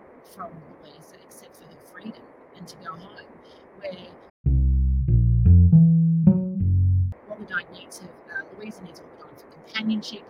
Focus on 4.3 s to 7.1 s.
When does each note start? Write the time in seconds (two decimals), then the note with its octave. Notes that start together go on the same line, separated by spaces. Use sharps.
4.46 C2
5.08 A#1
5.45 F2
5.72 E3
6.27 F#3
6.60 F#1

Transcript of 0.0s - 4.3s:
from Louisa except for her freedom and to go home. Where